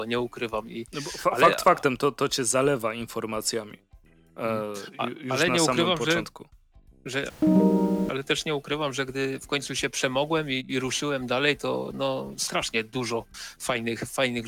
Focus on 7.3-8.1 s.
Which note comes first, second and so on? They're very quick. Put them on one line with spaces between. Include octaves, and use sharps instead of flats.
D#4 F#3 C4 G3 A#4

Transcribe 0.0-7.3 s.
nie ukrywam. I, no fa ale, fakt faktem, to, to cię zalewa informacjami. E, już ale na nie samym ukrywam, początku. Że że,